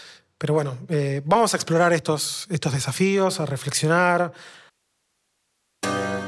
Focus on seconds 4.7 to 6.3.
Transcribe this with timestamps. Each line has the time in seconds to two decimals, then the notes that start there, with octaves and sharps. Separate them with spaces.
5.83 G2 B2 D#4 G4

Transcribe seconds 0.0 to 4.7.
Pero bueno, eh, vamos a explorar estos, estos desafíos, a reflexionar,